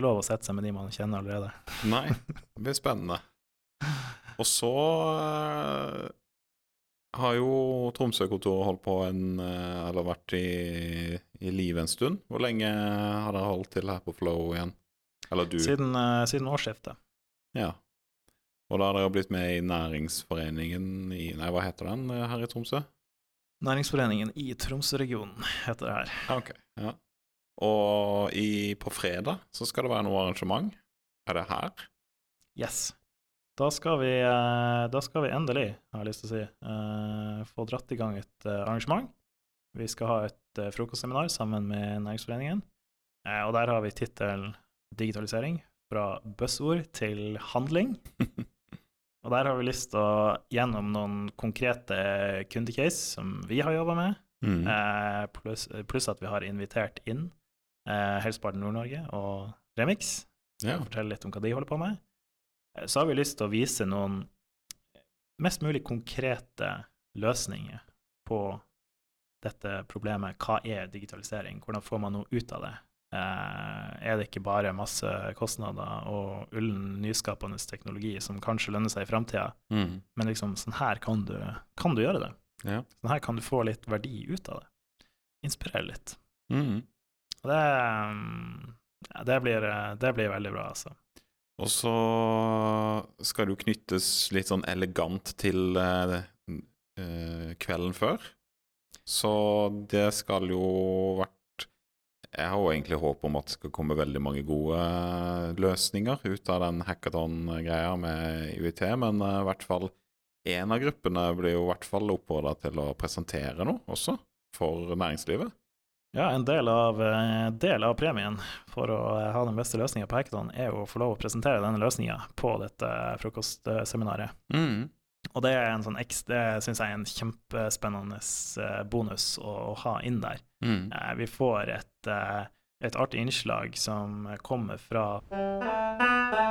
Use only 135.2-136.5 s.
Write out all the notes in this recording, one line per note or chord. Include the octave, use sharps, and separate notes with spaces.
G3
B3
A3
B3
A3